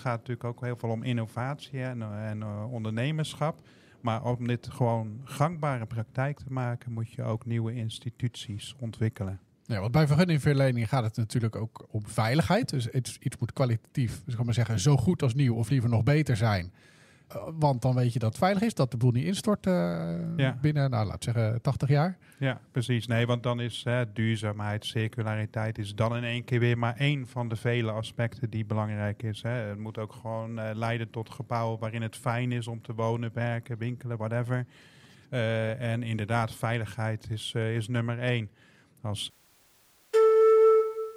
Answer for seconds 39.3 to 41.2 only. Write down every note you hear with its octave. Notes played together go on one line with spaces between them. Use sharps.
A4